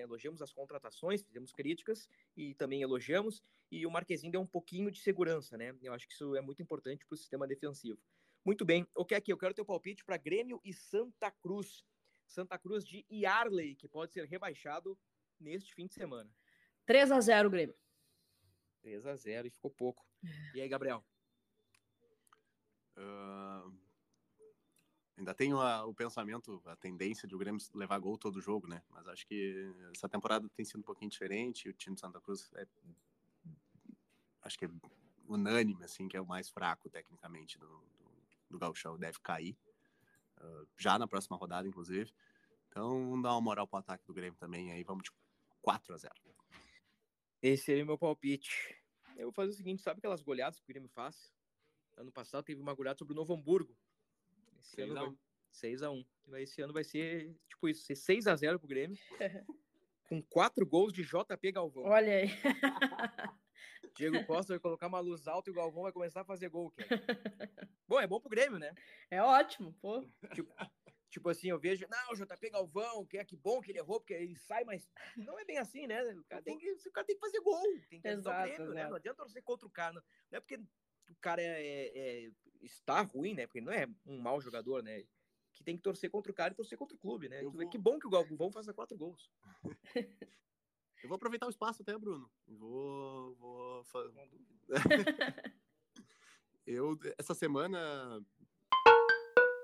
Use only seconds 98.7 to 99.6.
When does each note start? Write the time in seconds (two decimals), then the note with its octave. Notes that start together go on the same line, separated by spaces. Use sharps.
98.72 C6
98.86 A#4 A5 A#5 C#6 F6 F#6
99.09 G6
99.37 B4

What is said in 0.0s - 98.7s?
Elogiamos as contratações, fizemos críticas e também elogiamos. E o Marquezinho deu um pouquinho de segurança, né? Eu acho que isso é muito importante para o sistema defensivo. Muito bem. O que é aqui? Eu quero ter o palpite para Grêmio e Santa Cruz. Santa Cruz de Yarley, que pode ser rebaixado neste fim de semana. 3 a 0 Grêmio. 3 a 0 e ficou pouco. E aí, Gabriel? Uh, ainda tenho a, o pensamento, a tendência de o Grêmio levar gol todo jogo, né? Mas acho que essa temporada tem sido um pouquinho diferente. O time de Santa Cruz é, acho que é unânime, assim, que é o mais fraco tecnicamente do, do, do Gauchão, deve cair. Uh, já na próxima rodada, inclusive. Então, dar uma moral pro ataque do Grêmio também. Aí vamos de 4 a 0 Esse aí é o meu palpite. Eu vou fazer o seguinte: sabe aquelas goleadas que o Grêmio faz? Ano passado teve uma goleada sobre o Novo Hamburgo. Esse 6 ano vai... 6 a 1 Esse ano vai ser tipo isso: ser 6 a 0 pro Grêmio. com quatro gols de JP Galvão. Olha aí. Diego Costa vai colocar uma luz alta e o Galvão vai começar a fazer gol. Cara. bom, é bom pro Grêmio, né? É ótimo, pô. Tipo, Tipo assim, eu vejo, não, o JP Galvão, que é que bom que ele errou, porque ele sai, mas não é bem assim, né? O cara tem que, o cara tem que fazer gol, tem que exato, o prêmio, né? Não adianta torcer contra o cara. Não, não é porque o cara é, é, é, está ruim, né? Porque ele não é um mau jogador, né? Que tem que torcer contra o cara e torcer contra o clube, né? Vou... Que bom que o Galvão faça quatro gols. eu vou aproveitar o espaço até, Bruno. Vou. vou... eu, essa semana,